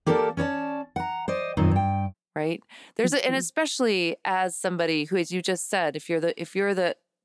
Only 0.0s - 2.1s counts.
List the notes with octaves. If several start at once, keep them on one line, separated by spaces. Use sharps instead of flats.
A#3 G4 A4 A#4 D5 A5
C#4 C#5 D5 A5
F#5 A#5
C5 D5 D#5
F#2 A#2 D#3 C4 D#4
G2 G5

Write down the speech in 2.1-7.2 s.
right? There's a, and mm-hmm. especially as somebody who, as you just said, if you're the if you're the